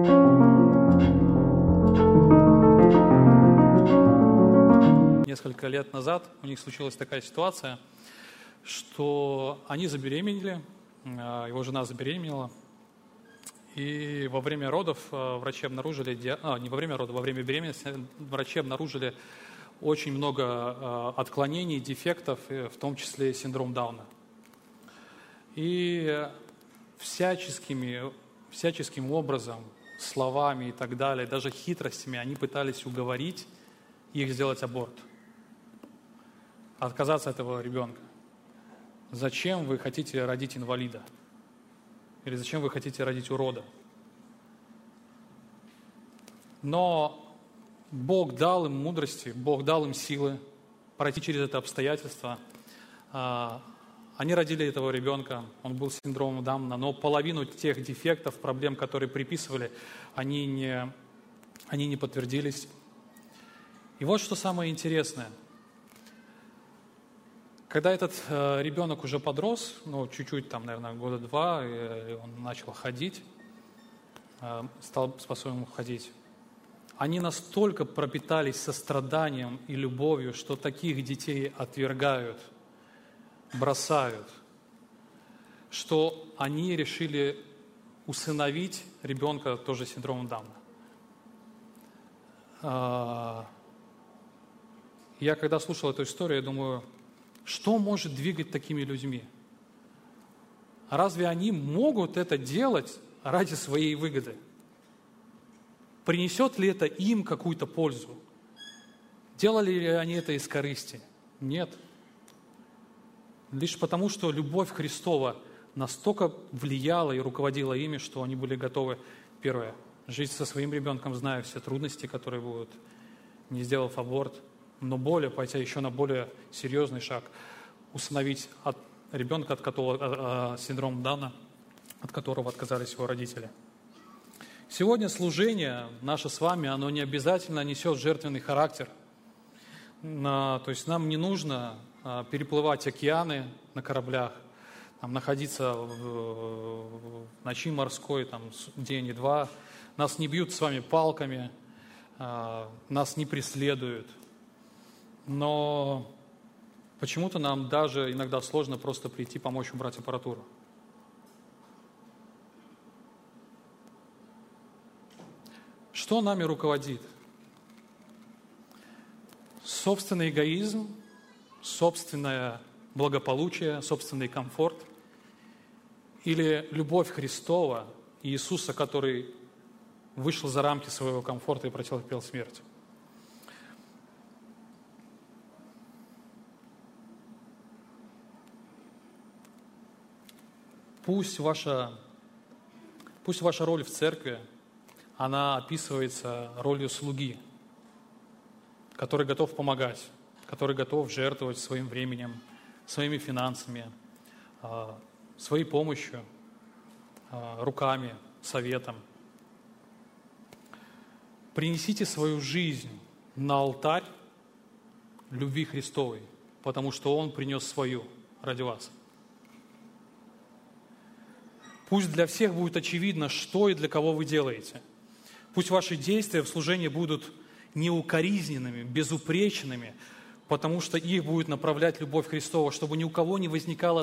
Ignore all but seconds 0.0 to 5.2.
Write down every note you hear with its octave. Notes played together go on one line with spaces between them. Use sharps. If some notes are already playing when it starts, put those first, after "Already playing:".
Already playing: F3
C#4
C3
A#3
F3
C#4
F2
F1
F1
C3
F2
F1
A3
A4
D#3
D#4
A3
A4
F3
D#4
C3
A#3
F3
D#4
F#3
C#4
A#2
A3
F#3
C#4
A#3
D#3
D#3